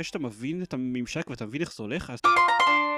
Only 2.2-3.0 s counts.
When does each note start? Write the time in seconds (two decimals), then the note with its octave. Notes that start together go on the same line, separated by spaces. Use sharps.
2.24 F4 D6
2.36 C6
2.48 A#5
2.60 C6
2.67 D4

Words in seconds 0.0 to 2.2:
שאתה מבין את הממשק ואתה מבין איך זה הולך, אז